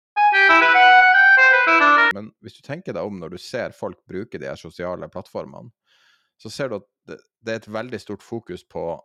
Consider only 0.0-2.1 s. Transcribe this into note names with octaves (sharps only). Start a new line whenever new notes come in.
G#5
G4
E4
B4
F#5
F#5
G5
C5
B4
E4
D4
A#4